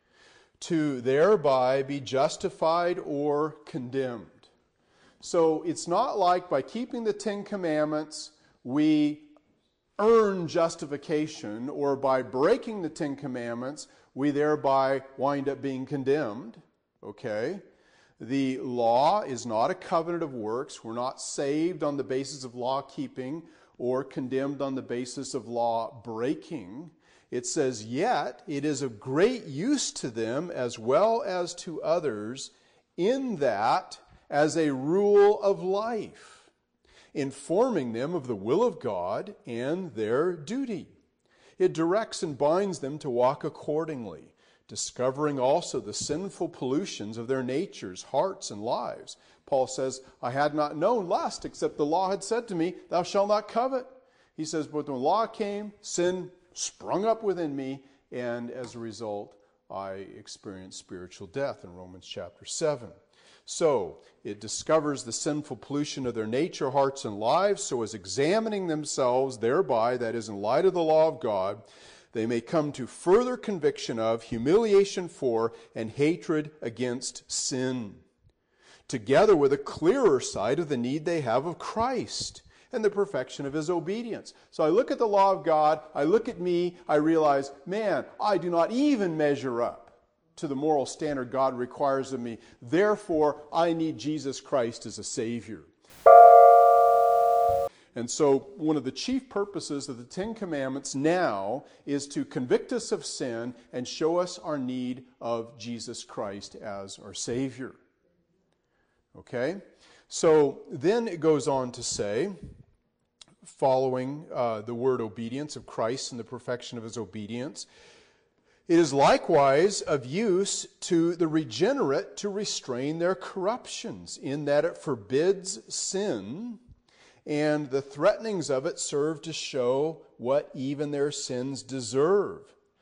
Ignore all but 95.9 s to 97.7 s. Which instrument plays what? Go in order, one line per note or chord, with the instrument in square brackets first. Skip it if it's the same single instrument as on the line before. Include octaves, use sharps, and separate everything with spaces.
[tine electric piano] A#4 C#5 E5 F5 D6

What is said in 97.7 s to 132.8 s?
And so, one of the chief purposes of the Ten Commandments now is to convict us of sin and show us our need of Jesus Christ as our Savior. Okay? So, then it goes on to say, following uh, the word obedience of Christ and the perfection of his obedience, it is likewise of use to the regenerate to restrain their corruptions, in that it forbids sin, and the threatenings of it serve to show what even their sins deserve.